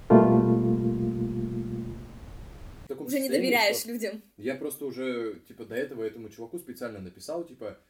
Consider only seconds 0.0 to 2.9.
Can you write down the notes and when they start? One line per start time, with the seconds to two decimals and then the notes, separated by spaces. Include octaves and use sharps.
0.10 B2 G3 A3 A#3 F4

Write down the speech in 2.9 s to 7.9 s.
таком Уже не доверяешь что людям. Я просто уже, типа, до этого этому чуваку специально написал, типа,